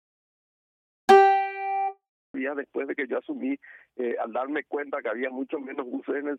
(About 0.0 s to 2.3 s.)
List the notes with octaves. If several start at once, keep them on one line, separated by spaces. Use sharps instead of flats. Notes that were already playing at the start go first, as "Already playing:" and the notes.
G4 G5